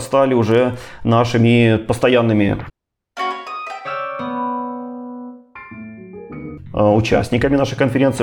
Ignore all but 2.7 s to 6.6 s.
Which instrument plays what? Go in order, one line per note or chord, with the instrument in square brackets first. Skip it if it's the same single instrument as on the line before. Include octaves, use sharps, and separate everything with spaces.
[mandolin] A#3 C#4 F#4 B5
C#5
D#6
E5 G5
[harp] C#5 D5 G5 E6 F6
B3
[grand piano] C6 F6 A6 C7 D7
A2
F#3
G#4 A#4
D2 D#3 B3 D#4 D#6 C#7
D#2 D3 A#3